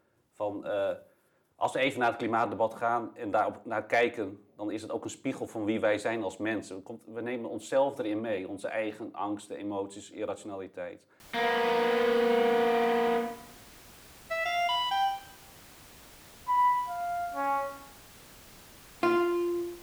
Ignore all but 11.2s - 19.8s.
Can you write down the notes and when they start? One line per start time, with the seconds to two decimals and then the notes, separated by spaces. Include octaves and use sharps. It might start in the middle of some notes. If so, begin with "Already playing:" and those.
11.34 A#3 B3
14.31 E5
14.45 F5
14.69 B5
14.91 G5
16.48 B5
16.88 F5
17.34 C#4
19.03 F4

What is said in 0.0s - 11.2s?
Van, als we even naar het klimaatdebat gaan en daarop naar kijken, dan is het ook een spiegel van wie wij zijn als mensen. We, nemen onszelf erin mee, onze eigen angsten, emoties, irrationaliteit.